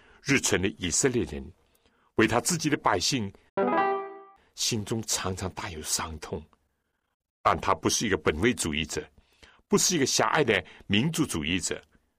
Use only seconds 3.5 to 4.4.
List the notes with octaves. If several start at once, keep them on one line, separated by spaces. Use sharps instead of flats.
G3
B3
G#4
E4
G4